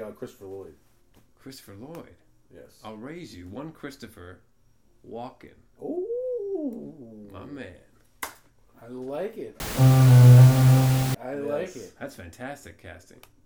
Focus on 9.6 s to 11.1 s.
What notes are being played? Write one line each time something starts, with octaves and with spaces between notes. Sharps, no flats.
C3
B2
C3